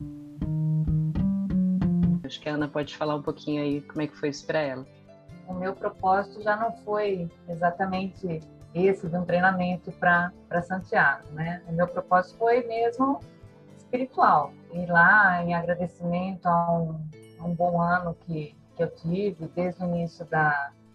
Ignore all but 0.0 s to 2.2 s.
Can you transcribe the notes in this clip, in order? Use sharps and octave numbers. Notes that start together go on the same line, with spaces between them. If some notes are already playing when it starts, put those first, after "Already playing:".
Already playing: D3
D#3
D#3
F#3
G3
F#3
F3
D3